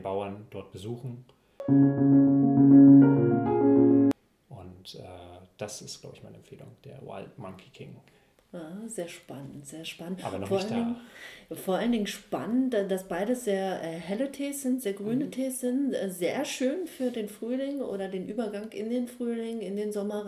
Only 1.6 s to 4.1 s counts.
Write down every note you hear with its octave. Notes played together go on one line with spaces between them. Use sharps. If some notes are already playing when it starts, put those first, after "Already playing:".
Already playing: C#5
C#3
C#4
C#3
C#4
C#3
A#3
C#3
C#4
C#3
C#4 A#4
A#2
A#3
A#2 G#4
C#4
A#2
C#4